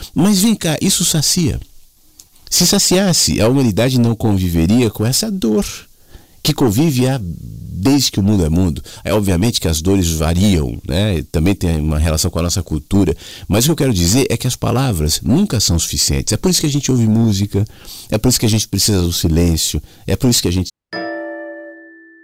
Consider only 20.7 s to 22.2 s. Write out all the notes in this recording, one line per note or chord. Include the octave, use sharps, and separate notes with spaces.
E4 G4 A4 A#4 D5 F5 A6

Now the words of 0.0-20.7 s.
Mas vem cá, isso sacia. Se saciasse, a humanidade não conviveria com essa dor que convive há, desde que o mundo é mundo. É obviamente que as dores variam, né? Também tem uma relação com a nossa cultura, mas o que eu quero dizer é que as palavras nunca são suficientes. É por isso que a gente ouve música, é por isso que a gente precisa do silêncio, é por isso que a gente